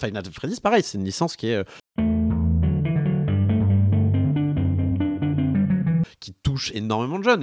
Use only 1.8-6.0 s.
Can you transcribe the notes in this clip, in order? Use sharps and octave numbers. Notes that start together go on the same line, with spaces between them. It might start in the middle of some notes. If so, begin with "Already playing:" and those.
E2 A3
E2
D3 F#3
E3
D3
F#3
G2 G3
A3
G2
G3
D3 A3
C4
D3
D4
F#2 C4
C4
F#2
D4
D3 D4
C4
D3 G3
F#3
E3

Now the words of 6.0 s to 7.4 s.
qui touche énormément de jeunes.